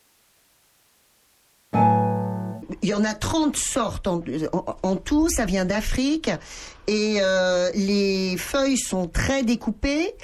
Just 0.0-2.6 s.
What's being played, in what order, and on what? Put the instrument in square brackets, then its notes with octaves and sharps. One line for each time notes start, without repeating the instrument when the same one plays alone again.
[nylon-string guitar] A2 F#3 B4 G#5 A5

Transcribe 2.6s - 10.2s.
Il y en a 30 sortes en, en- en tout, ça vient d'Afrique. Et euh, les feuilles sont très découpées.